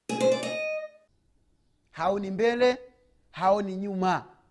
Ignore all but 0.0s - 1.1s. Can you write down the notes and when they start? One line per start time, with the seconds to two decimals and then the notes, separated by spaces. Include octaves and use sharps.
0.09 G#4
0.20 C5
0.32 D5
0.43 D#5